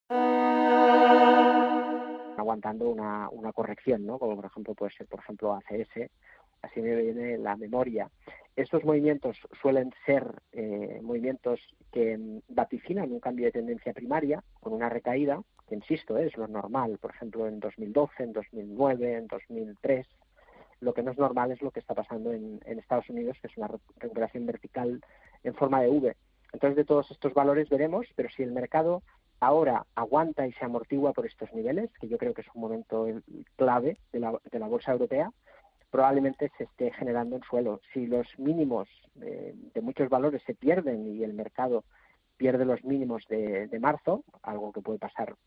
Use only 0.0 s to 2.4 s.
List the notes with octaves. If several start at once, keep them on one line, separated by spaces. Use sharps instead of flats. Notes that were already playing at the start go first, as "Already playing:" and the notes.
B3 D#4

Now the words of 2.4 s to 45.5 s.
aguantando una, una corrección, ¿no? Como por ejemplo puede ser por ejemplo ACS, así me viene la memoria. Estos movimientos suelen ser eh, movimientos que vaticinan un cambio de tendencia primaria con una recaída, que insisto, es lo normal, por ejemplo en 2012, en 2009, en 2003 lo que no es normal es lo que está pasando en, Estados Unidos, que es una recuperación vertical en forma de V. Entonces, de todos estos valores veremos, pero si el mercado ahora aguanta y se amortigua por estos niveles, que yo creo que es un momento clave de la, de la bolsa europea, probablemente se esté generando en suelo. Si los mínimos de, muchos valores se pierden y el mercado pierde los mínimos de, de, marzo, algo que puede pasar,